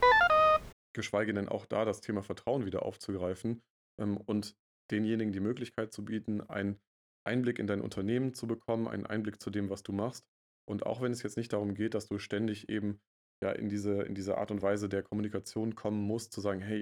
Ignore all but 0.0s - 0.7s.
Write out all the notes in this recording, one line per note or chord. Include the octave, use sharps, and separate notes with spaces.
B4
A5
F5
D#5